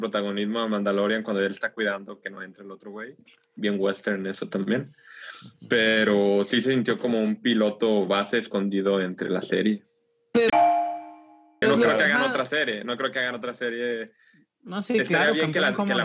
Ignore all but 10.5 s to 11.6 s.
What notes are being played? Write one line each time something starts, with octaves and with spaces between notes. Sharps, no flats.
D#4 D#5 F5 G#5 A5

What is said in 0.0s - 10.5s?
protagonismo a Mandalorian cuando él está cuidando que no entre el otro güey. Bien western eso también. Pero sí se sintió como un piloto base escondido entre la serie. Pero